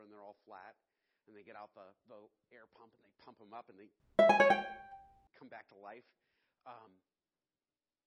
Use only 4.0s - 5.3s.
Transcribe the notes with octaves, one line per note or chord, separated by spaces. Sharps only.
E5
G#5
C#5
G5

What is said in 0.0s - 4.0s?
and they're all flat, and they get out the, the air pump and they pump them up and they